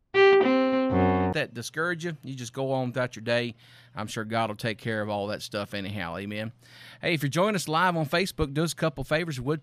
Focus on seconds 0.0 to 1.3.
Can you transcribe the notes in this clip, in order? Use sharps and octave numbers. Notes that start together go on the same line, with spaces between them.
G4
C4
F#2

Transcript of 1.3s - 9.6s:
that discourage you. You just go on without your day. I'm sure God will take care of all that stuff anyhow. Amen. Hey, if you're joining us live on Facebook, do us a couple favors, would